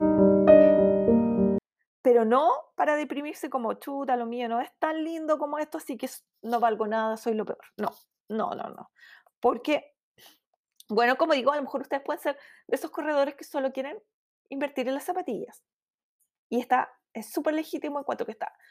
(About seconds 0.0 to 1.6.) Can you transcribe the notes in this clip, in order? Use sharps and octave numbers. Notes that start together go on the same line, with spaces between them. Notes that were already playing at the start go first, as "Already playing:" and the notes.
Already playing: G3 D#4
G3
D4 D#5
G3
A#3
G3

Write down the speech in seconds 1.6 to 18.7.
pero no para deprimirse como, chuta, lo mío no es tan lindo como esto, así que no valgo nada, soy lo peor. No, no, no, no. Porque, bueno, como digo, a lo mejor ustedes pueden ser de esos corredores que solo quieren invertir en las zapatillas. Y está, es súper legítimo en cuanto que está